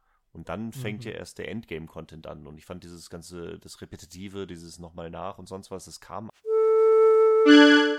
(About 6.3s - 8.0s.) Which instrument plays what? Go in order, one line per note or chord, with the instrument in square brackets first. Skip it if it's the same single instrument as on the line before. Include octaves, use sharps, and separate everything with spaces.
[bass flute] A4
[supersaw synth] D4 F#6 G#6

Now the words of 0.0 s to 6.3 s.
Und dann fängt mhm. ja erst der Endgame-Content an. Und ich fand dieses ganze, das Repetitive, dieses nochmal nach und sonst was, das kam